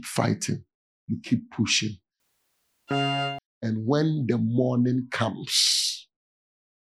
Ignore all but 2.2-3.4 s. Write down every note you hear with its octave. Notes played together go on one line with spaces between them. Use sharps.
C#3 F5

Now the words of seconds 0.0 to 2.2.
fighting, you keep pushing.